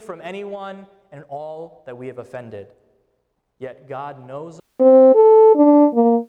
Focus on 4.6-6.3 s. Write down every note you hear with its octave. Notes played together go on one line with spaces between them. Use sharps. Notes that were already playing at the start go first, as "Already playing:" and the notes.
C4
A4
D4
A#3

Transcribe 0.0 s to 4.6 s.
from anyone and all that we have offended. Yet God knows